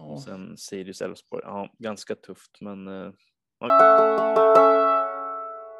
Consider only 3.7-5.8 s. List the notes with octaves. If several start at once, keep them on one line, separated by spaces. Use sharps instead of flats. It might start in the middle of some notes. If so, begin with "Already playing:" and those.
Already playing: C#4 E5
A3 F#5
A3
A3
A3
C#4 E5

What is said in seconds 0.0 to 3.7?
Och sen Sirius, Elfsborg. Ja, ganska tufft men eh, man